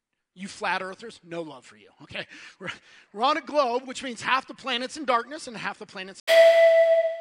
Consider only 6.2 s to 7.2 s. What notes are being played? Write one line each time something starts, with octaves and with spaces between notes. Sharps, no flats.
E5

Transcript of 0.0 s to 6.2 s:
You flat earthers, no love for you, okay? We're, we're on a globe, which means half the planet's in darkness and half the planet's